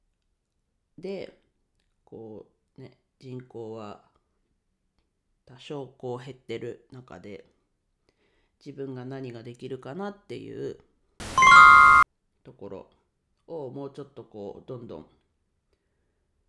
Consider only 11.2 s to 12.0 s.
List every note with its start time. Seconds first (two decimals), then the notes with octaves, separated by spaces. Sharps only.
11.38 C6
11.42 C7
11.47 C#6
11.51 F6
11.56 D#6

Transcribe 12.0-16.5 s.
ところをもうちょっとこうどんどん